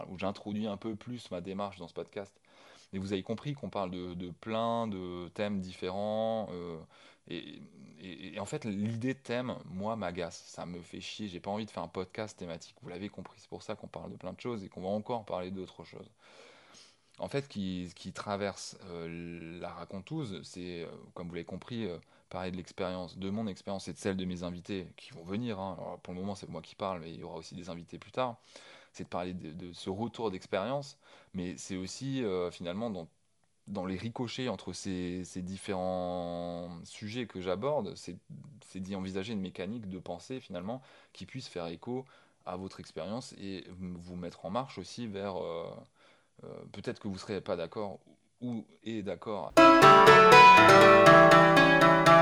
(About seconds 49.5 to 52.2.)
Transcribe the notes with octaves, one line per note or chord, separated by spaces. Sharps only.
C#4 E4
G3 A3 G4
F#3 A3 A4
F#3 B3 B4
A2
G3 G4
A3
E3
E3
C#4
E3
E3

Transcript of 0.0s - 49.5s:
j'introduis un peu plus ma démarche dans ce podcast. Et vous avez compris qu'on parle de plein de thèmes différents. Et, en fait, l'idée de thème, moi, m'agace. Ça me fait chier. J'ai pas envie de faire un podcast thématique. Vous l'avez compris. C'est pour ça qu'on parle de plein de choses et qu'on va encore parler d'autres choses. En fait, qui, qui traverse euh, la raconteuse, c'est, euh, comme vous l'avez compris, euh, parler de l'expérience, de mon expérience et de celle de mes invités qui vont venir. hein. Alors, pour le moment, c'est moi qui parle, mais il y aura aussi des invités plus tard. C'est de parler de, de ce retour d'expérience, mais c'est aussi finalement dans, dans les ricochets entre ces, différents sujets que j'aborde, c'est d'y envisager une mécanique de pensée finalement qui puisse faire écho à votre expérience et vous mettre en marche aussi vers... euh, euh, peut-être que vous ne serez pas d'accord ou est d'accord